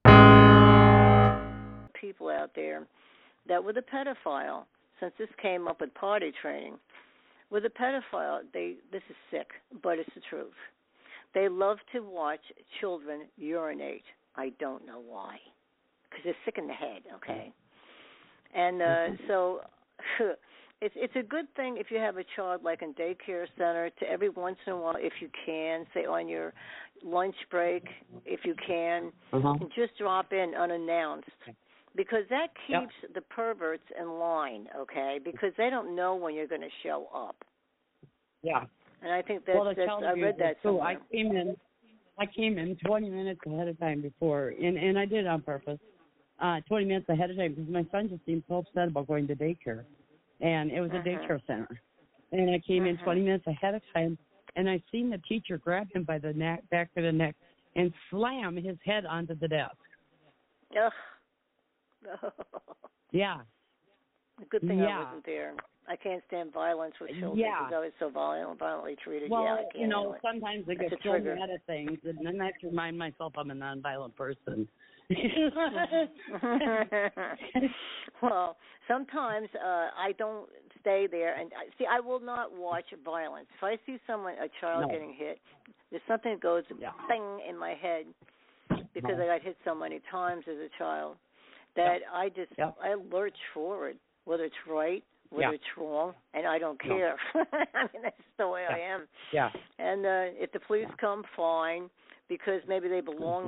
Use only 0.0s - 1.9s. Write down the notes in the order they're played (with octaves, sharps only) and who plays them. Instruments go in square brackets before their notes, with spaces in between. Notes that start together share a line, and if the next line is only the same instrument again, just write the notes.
[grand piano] A1 G#3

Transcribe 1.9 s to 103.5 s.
people out there that with a pedophile, since this came up with potty training, with a pedophile, they this is sick, but it's the truth. They love to watch children urinate. I don't know why, because they're sick in the head. Okay, and uh, so. It's it's a good thing if you have a child like in daycare center to every once in a while if you can say on your lunch break if you can Uh-huh. just drop in unannounced because that Yep. keeps the perverts in line okay because they don't know when you're going to show up Yeah. and I think that's, well, that's I read that too. I came in, I came in 20 minutes ahead of time before, and and I did on purpose. Uh, 20 minutes ahead of time because my son just seemed so upset about going to daycare, and it was a Mhm. daycare center, and I came in Mhm. 20 minutes ahead of time, and I seen the teacher grab him by the neck, back of the neck, and slam his head onto the desk. Ugh. Yeah. Good thing I wasn't there. I can't stand violence with children Yeah. because I was so violent, violently treated. Well, yeah, I can't you know, sometimes I get so mad at things, and then I have to remind myself I'm a nonviolent person. well, sometimes uh I don't stay there and I- see I will not watch violence. If I see someone a child No. getting hit, there's something that goes Yeah. bang in my head because No. I got hit so many times as a child that I just Yeah. I lurch forward whether it's right, whether Yeah. it's wrong, and I don't No. care. I mean that's the way I am. yeah. And uh if the police Yeah. come fine because maybe they belong